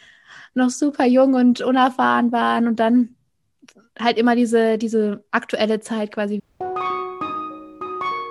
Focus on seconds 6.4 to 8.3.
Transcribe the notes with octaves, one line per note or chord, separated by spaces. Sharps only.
F#4 F#5
D#6
C#6
F#4
D#4 D#6
C#5
F#4 D#6
C#6
A#4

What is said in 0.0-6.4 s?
noch super jung und unerfahren waren und dann halt immer diese, diese aktuelle Zeit quasi,